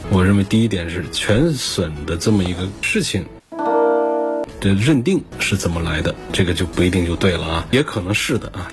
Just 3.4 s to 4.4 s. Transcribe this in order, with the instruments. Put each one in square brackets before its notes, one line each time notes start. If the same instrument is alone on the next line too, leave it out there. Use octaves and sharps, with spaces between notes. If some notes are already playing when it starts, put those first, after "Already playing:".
[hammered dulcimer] E4
D4
A#3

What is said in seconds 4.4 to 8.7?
的认定是怎么来的？这个就不一定就对了啊，也可能是的啊。